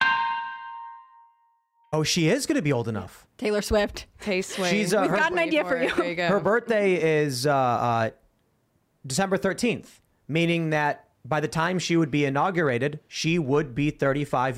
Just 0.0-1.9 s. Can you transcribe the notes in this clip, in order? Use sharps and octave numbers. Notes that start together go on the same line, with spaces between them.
A#5 C6 G6